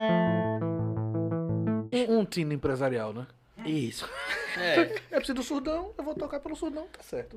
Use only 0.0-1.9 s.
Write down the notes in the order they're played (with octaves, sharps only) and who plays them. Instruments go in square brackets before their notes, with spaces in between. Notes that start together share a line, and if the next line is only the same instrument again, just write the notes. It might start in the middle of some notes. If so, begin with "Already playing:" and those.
Already playing: [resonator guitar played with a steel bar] A3
[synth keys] F3
A2
A2
E3
A2
A2
E3
E3
A2
A3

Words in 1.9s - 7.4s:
Um, um time empresarial, né? Isso. É. É preciso do surdão, eu vou tocar pelo surdão, tá certo.